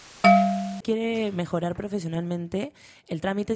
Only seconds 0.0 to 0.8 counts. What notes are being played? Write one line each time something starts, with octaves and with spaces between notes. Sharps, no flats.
G3 F5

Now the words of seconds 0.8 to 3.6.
quiere mejorar profesionalmente. El trámite